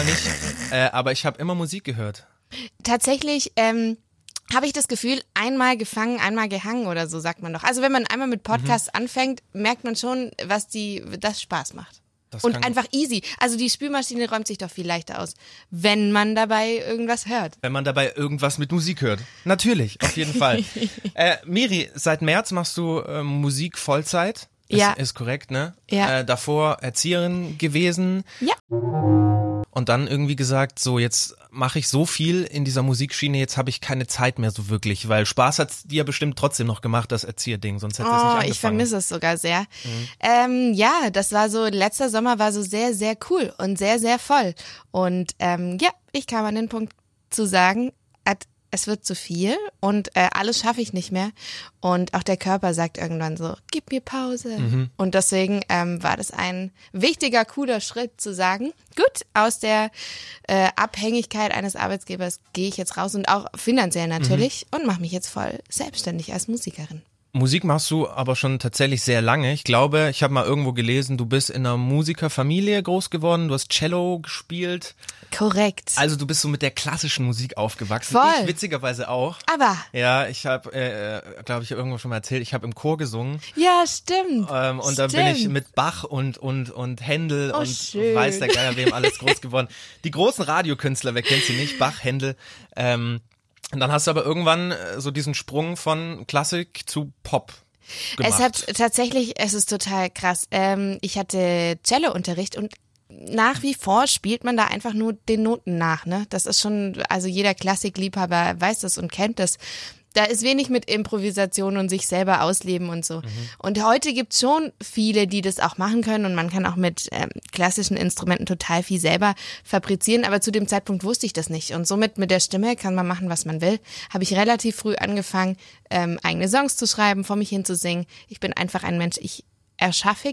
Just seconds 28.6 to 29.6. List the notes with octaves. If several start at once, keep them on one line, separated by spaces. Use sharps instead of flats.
A#2
B2
D#3
G#2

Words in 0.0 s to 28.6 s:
nicht, äh, aber ich habe immer Musik gehört. Tatsächlich ähm, habe ich das Gefühl, einmal gefangen, einmal gehangen oder so sagt man doch. Also wenn man einmal mit Podcasts anfängt, merkt man schon, was die, das Spaß macht. Das Und einfach easy. Also die Spülmaschine räumt sich doch viel leichter aus, wenn man dabei irgendwas hört. Wenn man dabei irgendwas mit Musik hört. Natürlich, auf jeden Fall. äh, Miri, seit März machst du äh, Musik Vollzeit. Ja. Ist korrekt, ne? Ja. Äh, davor Erzieherin gewesen. Ja.